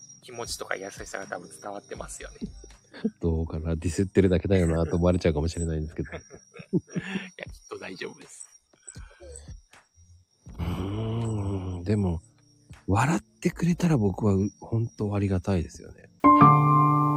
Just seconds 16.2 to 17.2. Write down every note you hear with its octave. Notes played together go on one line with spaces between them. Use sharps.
D4 C6
D3 D6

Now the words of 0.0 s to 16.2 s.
気持ちとか優しさが多分伝わってますよね。いどうかな？ディスってるだけだよなと思われちゃうかもしれないんですけど。や、きっと大大丈夫です。うーん、でも、笑ってくれたら僕はう本当ありがたいですよね。